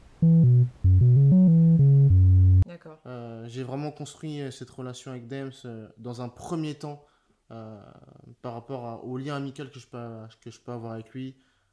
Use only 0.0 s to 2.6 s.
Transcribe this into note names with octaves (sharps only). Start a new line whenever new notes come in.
E3
B2
F#2
B2
C#3
F#3
E3
C#3
F#2